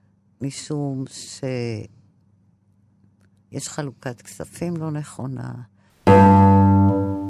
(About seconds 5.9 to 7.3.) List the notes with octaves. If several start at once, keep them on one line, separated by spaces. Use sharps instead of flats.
G2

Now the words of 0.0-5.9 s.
משום שיש חלוקת כספים לא נכונה,